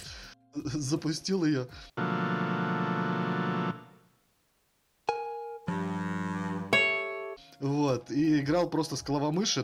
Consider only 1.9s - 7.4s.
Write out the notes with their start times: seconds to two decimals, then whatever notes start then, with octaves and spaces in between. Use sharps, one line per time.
1.97 B2 D3 F3 F#3 A3 A#3
5.09 A#4 G#5
5.68 G2 F3
6.73 G4 A4 C#5 E5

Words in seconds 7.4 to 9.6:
Вот. И играл просто с клавомыши.